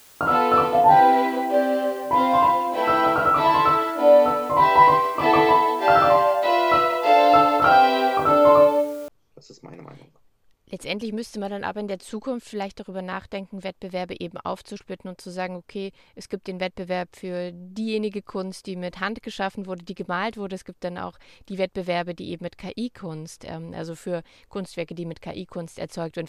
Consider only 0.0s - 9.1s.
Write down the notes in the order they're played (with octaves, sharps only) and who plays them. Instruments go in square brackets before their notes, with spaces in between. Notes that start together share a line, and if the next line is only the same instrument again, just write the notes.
[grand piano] F6
[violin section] B3 F4 A4 [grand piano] E6
[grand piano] E6
D6
F5
A5
[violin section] C4 E4 G4 B4 [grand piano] G5
[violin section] C4 G4 D5
[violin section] C4 F4 C5 F5 [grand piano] B5
[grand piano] C6
B5
[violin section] A3 E4 B4 E5 G5
[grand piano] E6
E6
F6
E6
[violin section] E4 A4 E5 A5 [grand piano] D6
[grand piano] B5
C6
E6
[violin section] B3 D4 A4 D5
[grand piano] E6
C6
[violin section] G4 B4 E5 [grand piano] B5
[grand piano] B5
C6
[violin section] B3 E4 A4 E5 A5 [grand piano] D6
[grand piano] D6
B5
[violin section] G4 D5 F5 A5
[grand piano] F6
E6
D6
C6
[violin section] F4 B4 E5
[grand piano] E6
[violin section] D4 A4 C5 F5 A5
[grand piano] E6
E6
[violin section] C4 G4 B4 E5 G5 [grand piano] F6
[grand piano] D6
[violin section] D4 A4 D5 [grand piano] E6
[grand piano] C6
D6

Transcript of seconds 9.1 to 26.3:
Das ist meine Meinung. Letztendlich müsste man dann aber in der Zukunft vielleicht darüber nachdenken, Wettbewerbe eben aufzusplitten und zu sagen, okay, es gibt den Wettbewerb für diejenige Kunst, die mit Hand geschaffen wurde, die gemalt wurde. Es gibt dann auch die Wettbewerbe, die eben mit KI-Kunst, ähm, also für Kunstwerke, die mit KI-Kunst erzeugt werden.